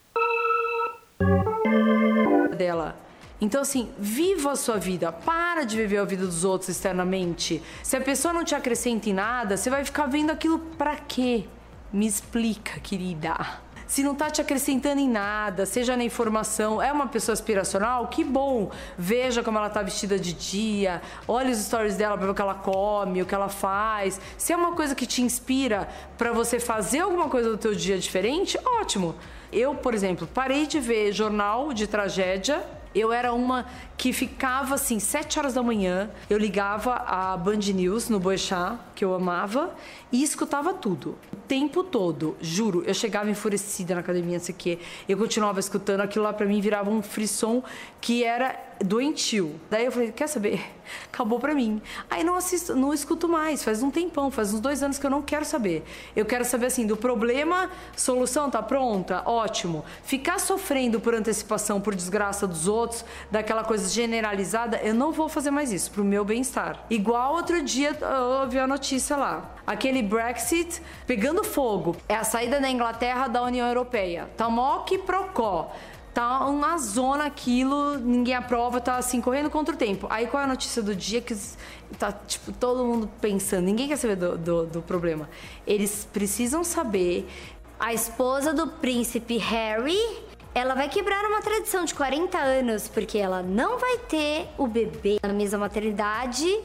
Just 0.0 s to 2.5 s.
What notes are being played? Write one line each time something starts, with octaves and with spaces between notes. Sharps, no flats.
A#4 E6
F#2 G4 C#5
A4
A3 C5 D5 C6
D4 F4 G4 B4